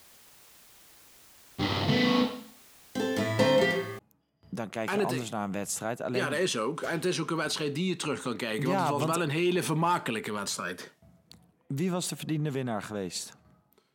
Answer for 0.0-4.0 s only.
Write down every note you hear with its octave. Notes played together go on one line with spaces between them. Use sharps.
G2 A#2
A3 B3
C4 A4
A2 E4
D2 A3 C4 C5 A#5
F3 G4
A2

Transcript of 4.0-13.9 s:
Dan kijk je anders naar een wedstrijd. Alleen, Ja, dat is ook. En het is ook een wedstrijd die je terug kan kijken. Want het was want- wel een hele vermakelijke wedstrijd. wie was de verdiende winnaar geweest?